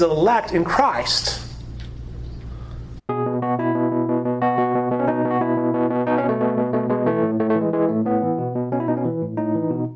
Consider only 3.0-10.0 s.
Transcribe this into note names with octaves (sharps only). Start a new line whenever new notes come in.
B2 G#4
B2
B2 F#4
B2 E4
B2
B2
B2
B2
B2 F#4
B2
B2
B2
C#4
B2 D#4
B2
F#4
B2 E4
B2
B2
B2
B2 D#4
C#4
B2
A3
B2
B2
B2 A3
B2 G#3
E3 A3
A2
A2 A3
A3
E3
G#3
E3 G#3
A2 A3
A2 B3
E3
B2
B2
B2 C#4
E4
B2 D#4
C#4
E3
A2
A2 D#4
E3
B2